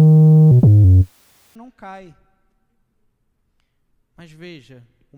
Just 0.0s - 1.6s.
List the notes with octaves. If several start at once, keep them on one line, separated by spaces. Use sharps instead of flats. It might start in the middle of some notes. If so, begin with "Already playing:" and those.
Already playing: D#3
B2
B2
G#2
F#2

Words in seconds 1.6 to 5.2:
não cai. Mas veja, o